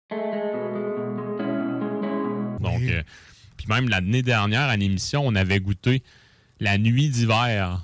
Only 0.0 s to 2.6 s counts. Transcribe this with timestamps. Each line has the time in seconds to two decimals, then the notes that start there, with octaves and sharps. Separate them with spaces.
0.11 G#3 A3
0.33 G#3
0.54 B2
0.75 G#3
0.97 B2
1.18 G#3
1.39 B2 C#4 E4
1.60 B2
1.81 G#3
2.03 G#3 C#4 E4
2.24 B2